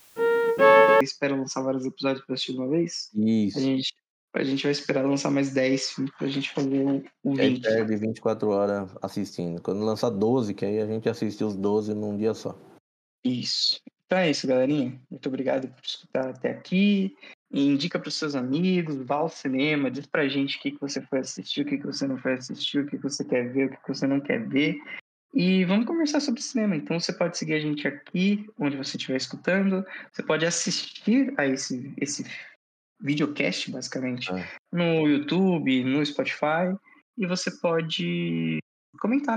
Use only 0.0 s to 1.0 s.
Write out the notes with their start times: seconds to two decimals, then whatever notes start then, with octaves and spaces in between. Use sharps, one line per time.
0.18 A#4
0.60 A4 C#5